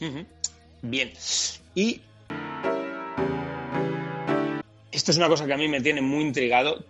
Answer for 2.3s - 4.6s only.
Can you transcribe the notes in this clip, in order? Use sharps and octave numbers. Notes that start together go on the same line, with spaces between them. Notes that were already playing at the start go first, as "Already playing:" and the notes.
Already playing: F2 D3 A3 E4 A#4
G3 C#4 E4 A#4 E5
E2 C#3 G3
C#3 E3 G3
D3 A3 E4 G4 D5